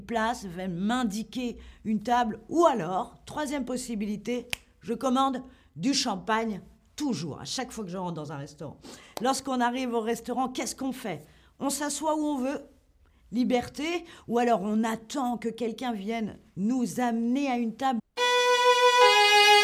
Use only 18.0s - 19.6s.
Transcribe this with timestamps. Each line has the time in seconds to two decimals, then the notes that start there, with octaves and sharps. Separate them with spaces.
18.18 B4
19.01 G#4